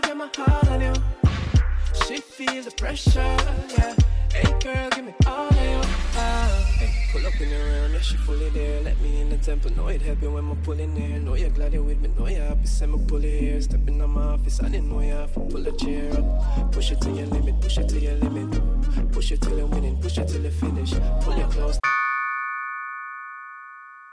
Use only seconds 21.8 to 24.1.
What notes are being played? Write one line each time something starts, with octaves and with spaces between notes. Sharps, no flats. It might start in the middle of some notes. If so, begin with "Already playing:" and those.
C#6 D#6 F#6 A6 C#7 D7